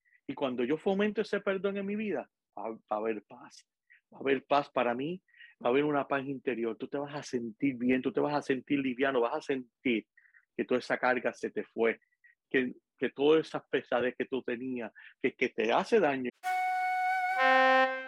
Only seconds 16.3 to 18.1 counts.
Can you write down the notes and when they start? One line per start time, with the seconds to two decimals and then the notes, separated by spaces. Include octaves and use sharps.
16.44 F#5
17.38 C4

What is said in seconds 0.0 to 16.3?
Y cuando yo fomento ese perdón en mi vida, va, a haber paz. Va a haber paz para mí, va a haber una paz interior. Tú te vas a sentir bien, tú te vas a sentir liviano, vas a sentir que toda esa carga se te fue, que, que todas esas pesadez que tú tenías, que, que te hace daño.